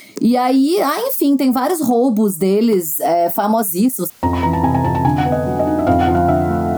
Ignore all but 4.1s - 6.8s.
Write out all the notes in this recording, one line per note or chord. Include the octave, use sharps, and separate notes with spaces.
F2 A#5
B5
E3 A#5
A5
C3 G#5
G#5
F2 A5
A5
D3 G#5
F#5
B3
D#5
F#3
D#5
D#4
E5
F2 F5
F#5
F3
F5
D3 E5
A3